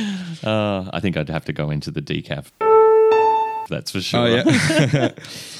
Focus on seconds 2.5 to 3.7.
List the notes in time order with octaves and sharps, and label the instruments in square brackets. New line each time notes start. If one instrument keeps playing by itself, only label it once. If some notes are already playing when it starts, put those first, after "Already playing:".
[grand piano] A4
A5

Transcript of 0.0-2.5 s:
Uh, I think I'd have to go into the decaf.